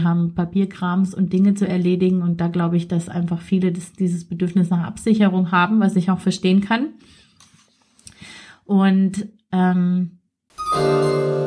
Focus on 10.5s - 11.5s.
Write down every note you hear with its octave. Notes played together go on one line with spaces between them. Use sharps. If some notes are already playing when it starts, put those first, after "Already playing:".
D#6
D6
D#2 D3 F3 C6
C6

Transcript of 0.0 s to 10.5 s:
haben Papierkrams und Dinge zu erledigen und da glaube ich, dass einfach viele das, dieses Bedürfnis nach Absicherung haben, was ich auch verstehen kann. Und ähm,